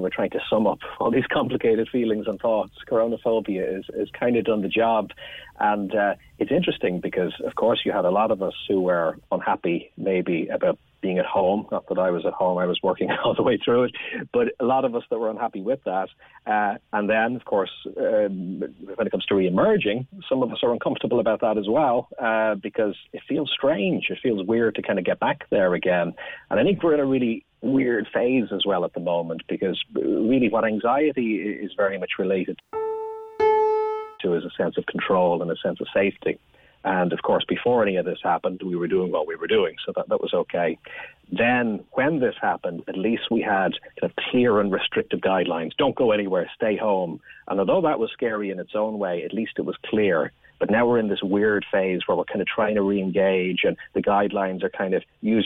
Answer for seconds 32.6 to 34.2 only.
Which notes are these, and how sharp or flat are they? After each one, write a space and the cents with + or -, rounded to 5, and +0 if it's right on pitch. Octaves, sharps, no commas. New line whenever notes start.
A4 +0
A4 -30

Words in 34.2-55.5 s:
to is a sense of control and a sense of safety. And of course, before any of this happened, we were doing what we were doing, so that, that was okay. Then, when this happened, at least we had kind of clear and restrictive guidelines. Don't go anywhere, stay home. And although that was scary in its own way, at least it was clear. But now we're in this weird phase where we're kind of trying to re-engage and the guidelines are kind of use